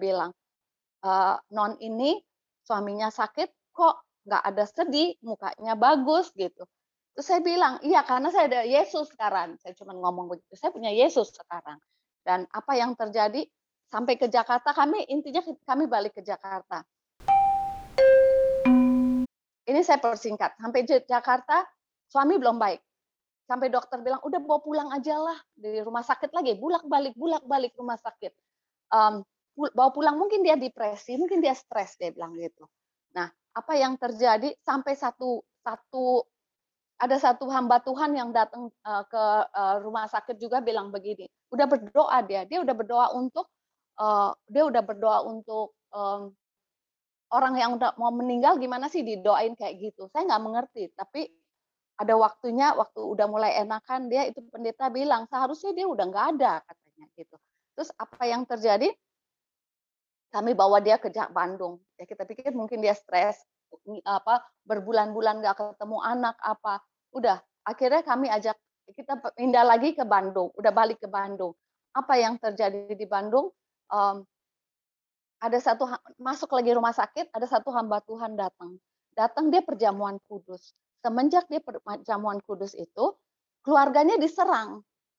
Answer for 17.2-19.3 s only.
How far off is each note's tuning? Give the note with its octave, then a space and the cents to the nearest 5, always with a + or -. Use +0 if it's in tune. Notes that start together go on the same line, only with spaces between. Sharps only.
G5 +5
C5 +25
B3 +35